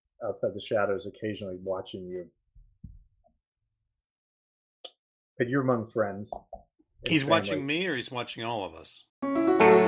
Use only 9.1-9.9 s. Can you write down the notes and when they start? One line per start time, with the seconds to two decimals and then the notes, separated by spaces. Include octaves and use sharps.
9.22 C#4
9.35 E4
9.47 F#4
9.60 A2 F#3 A3 A4
9.71 F#4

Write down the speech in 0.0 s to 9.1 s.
outside the shadows occasionally watching you but you're among friends He's family. watching me, or he's watching all of us.